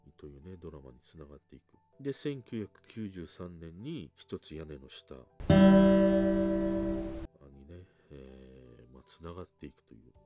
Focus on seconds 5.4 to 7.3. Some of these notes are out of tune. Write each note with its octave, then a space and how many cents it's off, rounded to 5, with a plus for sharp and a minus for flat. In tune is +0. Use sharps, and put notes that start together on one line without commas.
G3 -25 E4 +0 D5 +0